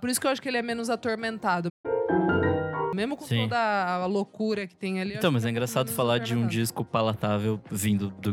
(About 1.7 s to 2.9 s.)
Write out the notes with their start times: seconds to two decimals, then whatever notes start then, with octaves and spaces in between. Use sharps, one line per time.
1.85 F4 A4 A#4 C5
2.09 E3 F#3 E4 F5 G#5 G6
2.27 F#1 G3 B3 E4 A4 F6
2.43 D#3 B4 A#6
2.73 G4 A#4 A#5 B5 C#6 F6